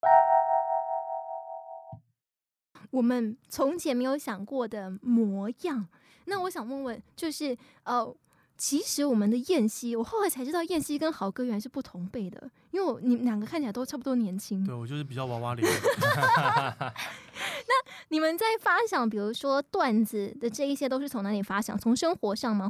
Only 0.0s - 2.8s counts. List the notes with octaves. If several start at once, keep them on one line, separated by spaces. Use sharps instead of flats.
E5 F#5 G5 A#5